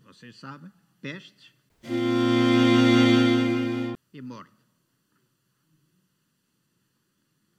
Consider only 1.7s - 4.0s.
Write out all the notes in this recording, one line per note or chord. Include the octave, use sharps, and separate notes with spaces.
A#2 C4 F4